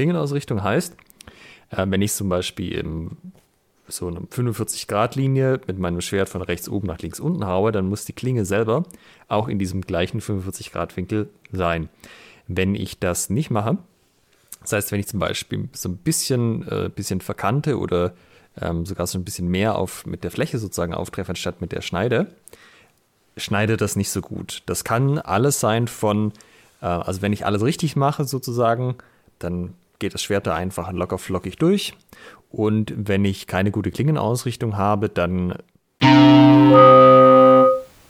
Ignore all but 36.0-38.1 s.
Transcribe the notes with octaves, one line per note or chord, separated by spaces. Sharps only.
C3 D4 A#5
C5 D#6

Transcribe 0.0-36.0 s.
Klingenausrichtung heißt, äh, wenn ich zum Beispiel im so eine 45-Grad-Linie mit meinem Schwert von rechts oben nach links unten haue, dann muss die Klinge selber auch in diesem gleichen 45-Grad-Winkel sein. Wenn ich das nicht mache, das heißt, wenn ich zum Beispiel so ein bisschen, äh, bisschen verkannte oder ähm, sogar so ein bisschen mehr auf, mit der Fläche sozusagen auftreffe, anstatt mit der Schneide, schneide das nicht so gut. Das kann alles sein von, äh, also wenn ich alles richtig mache sozusagen, dann geht das Schwert da einfach locker flockig durch. Und wenn ich keine gute Klingenausrichtung habe, dann